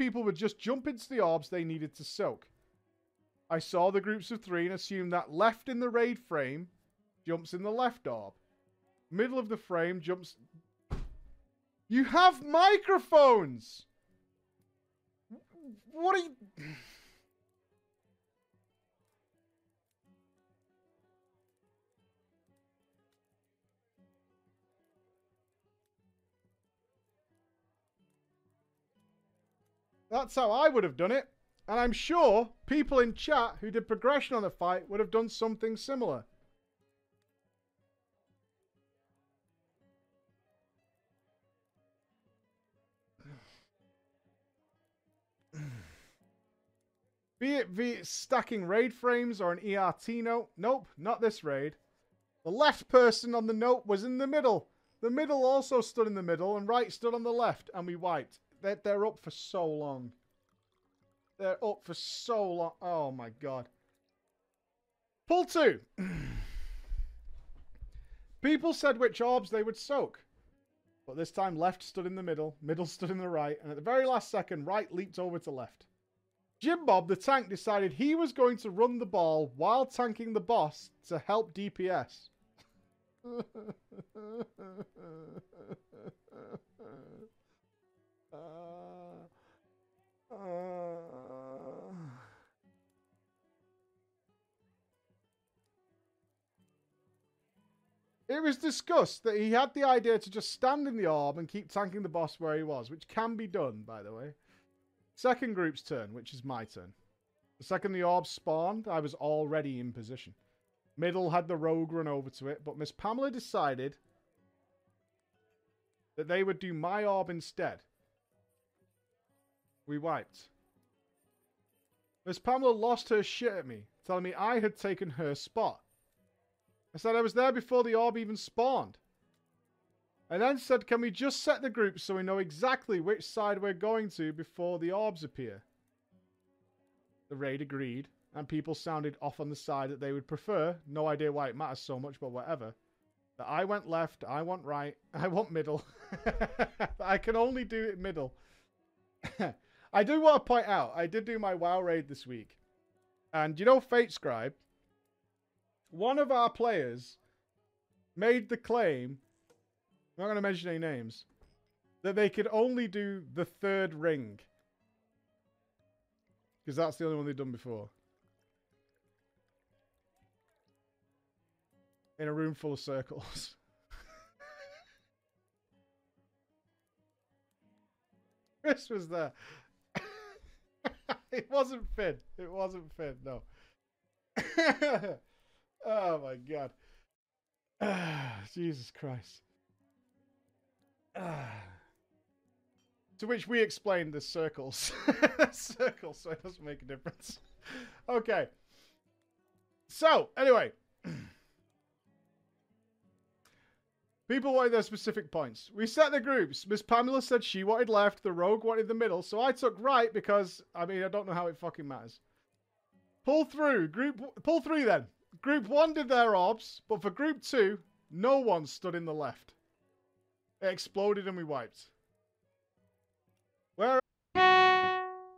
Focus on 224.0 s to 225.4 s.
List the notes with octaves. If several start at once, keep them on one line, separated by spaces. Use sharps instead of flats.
F#4